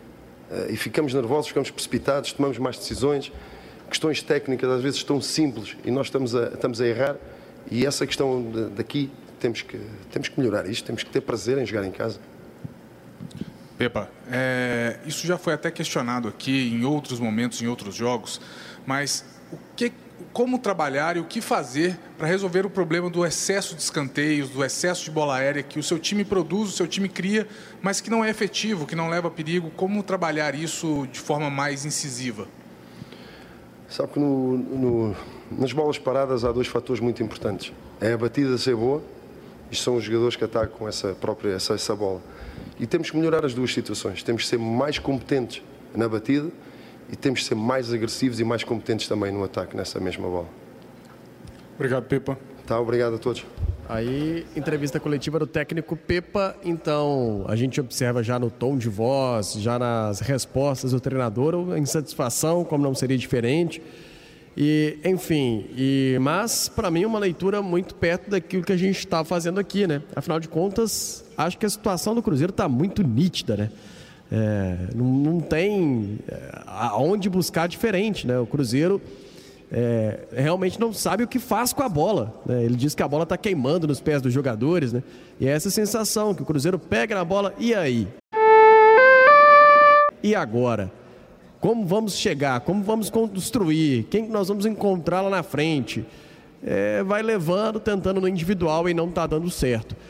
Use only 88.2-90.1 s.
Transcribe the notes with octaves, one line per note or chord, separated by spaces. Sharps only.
A4
C5
D5